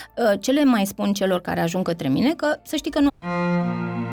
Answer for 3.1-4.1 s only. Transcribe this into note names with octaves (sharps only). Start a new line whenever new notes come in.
F3
A#2